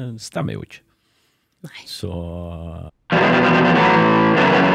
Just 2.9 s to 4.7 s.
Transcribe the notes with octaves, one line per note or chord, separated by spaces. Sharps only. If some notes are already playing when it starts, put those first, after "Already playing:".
E2 B2 F3 G3
F#3 G#3
F3 G3
F3 G3
F3 G3
F3 G3
A2 E3 F#3
F#2 C#3 E3 A3 B3
B3 C#4